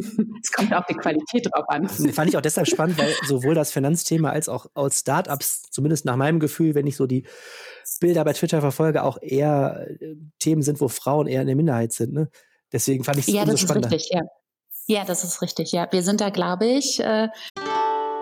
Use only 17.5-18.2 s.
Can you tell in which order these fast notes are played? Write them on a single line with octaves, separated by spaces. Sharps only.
G4 D4 A4 E4 F#4